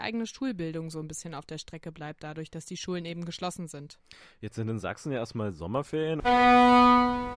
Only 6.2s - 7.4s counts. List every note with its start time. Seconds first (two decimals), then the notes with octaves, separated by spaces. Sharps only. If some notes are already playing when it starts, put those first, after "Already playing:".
6.25 B3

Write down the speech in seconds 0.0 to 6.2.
eigene Schulbildung so ein bisschen auf der Strecke bleibt, dadurch, dass die Schulen eben geschlossen sind. Jetzt sind in Sachsen ja erstmal Sommerferien